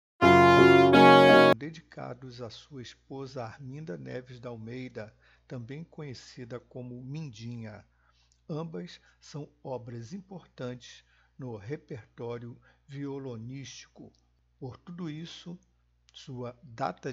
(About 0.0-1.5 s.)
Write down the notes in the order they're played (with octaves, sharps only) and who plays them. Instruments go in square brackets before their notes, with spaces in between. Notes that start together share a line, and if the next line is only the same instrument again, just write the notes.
[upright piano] F#2 C#3 F#3 [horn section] F4
[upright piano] F#2 C#3 F#3
[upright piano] C#3 F#3 A#3 D#4 [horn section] C#4
[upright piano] C#3 F#3 A#3 D#4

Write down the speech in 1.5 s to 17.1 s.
dedicados à sua esposa Arminda Neves da Almeida, também conhecida como Mindinha. Ambas são obras importantes no repertório violonístico. Por tudo isso, sua data